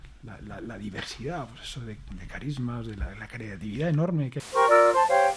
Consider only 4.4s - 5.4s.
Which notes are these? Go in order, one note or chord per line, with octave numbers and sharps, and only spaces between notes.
G4 A#4 C5 C#6
F4 A#4 D5 E6
C5 A5
G4 C5 C#5 F5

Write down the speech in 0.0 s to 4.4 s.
la, la, la, diversidad, pues eso de, de carismas, de la, la, creatividad enorme que